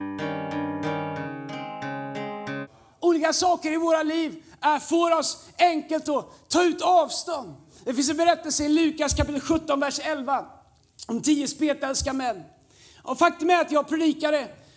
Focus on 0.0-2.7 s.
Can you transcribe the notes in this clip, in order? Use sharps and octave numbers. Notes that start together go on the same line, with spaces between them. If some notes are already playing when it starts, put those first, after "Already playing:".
Already playing: G2
D#3 G3 C#4
G2
D#3 G3 C#4
C#3
G#3 C4
C#3
G#3 C4
C#3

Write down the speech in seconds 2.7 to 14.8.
Olika saker i våra liv är, får oss enkelt att ta ut avstånd. Det finns en berättelse i Lukas kapitel 17, vers 11 om tio spetälska män. Och faktum är att jag predikade